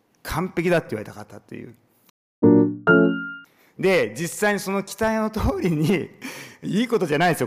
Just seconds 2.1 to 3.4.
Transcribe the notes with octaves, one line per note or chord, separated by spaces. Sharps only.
A#2 F#3 A#3 D4
F3 A3 C#4 F6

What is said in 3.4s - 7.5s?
で、実際にその期待の通りに、いいことじゃないですよ。